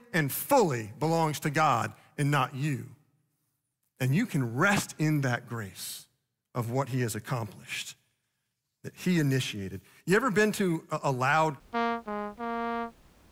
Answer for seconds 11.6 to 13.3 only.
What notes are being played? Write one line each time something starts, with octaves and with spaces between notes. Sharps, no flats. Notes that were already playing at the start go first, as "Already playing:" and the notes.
A#3
G#3
A#3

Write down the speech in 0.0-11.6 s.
and fully belongs to God and not you. And you can rest in that grace of what He has accomplished that he initiated. You ever been to a loud